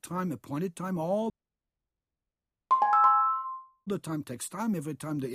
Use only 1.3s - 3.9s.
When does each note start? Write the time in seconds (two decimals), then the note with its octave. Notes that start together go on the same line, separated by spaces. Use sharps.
2.71 C6
2.82 G#5
2.93 E6
3.04 C6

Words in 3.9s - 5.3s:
the time takes time, every time the